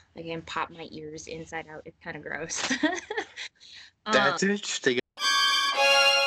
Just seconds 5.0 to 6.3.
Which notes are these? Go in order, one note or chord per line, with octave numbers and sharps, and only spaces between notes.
C#6 D6 G6 G#6
C#5 F5 G#5 E6 F6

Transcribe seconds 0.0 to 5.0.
I can pop my ears inside out. It's kind of gross. That's um, interesting.